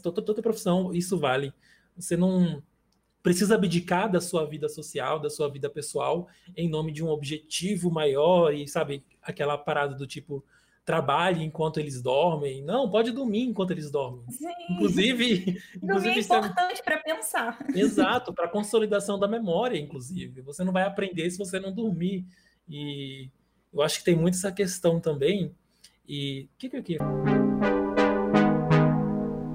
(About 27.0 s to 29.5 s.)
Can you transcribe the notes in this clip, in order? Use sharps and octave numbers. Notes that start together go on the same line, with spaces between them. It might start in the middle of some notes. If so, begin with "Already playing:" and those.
Already playing: D3 G#3 C4 G4
D3 G#3 C4 G4
G#3 D4 G4 B4
G#3 D4 G4 B4
D#3 G#3 B3
D#3 G#3 B3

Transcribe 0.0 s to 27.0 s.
toda, toda profissão isso vale, você não precisa abdicar da sua vida social, da sua vida pessoal, em nome de um objetivo maior e, sabe, aquela parada do tipo, trabalhe enquanto eles dormem. Não, pode dormir enquanto eles dormem. Sim. Inclusive, inclusive é importante é... para pensar. Exato, para consolidação da memória, inclusive. Você não vai aprender se você não dormir. E eu acho que tem muito essa questão também e o que, que, eu queria